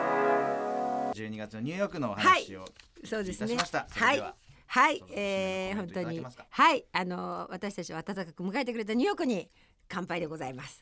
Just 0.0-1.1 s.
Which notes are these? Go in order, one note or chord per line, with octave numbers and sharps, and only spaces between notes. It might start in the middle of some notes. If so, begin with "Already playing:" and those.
Already playing: C#3 E3 G#3 B3
C#3 G#3 B3 F#4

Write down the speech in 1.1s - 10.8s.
日は12月のニューヨークのお話をい。たしました。そはいれでははい。えー、本当に。はい。あの私たちを温かく迎えてくれたニューヨークに乾杯でございます。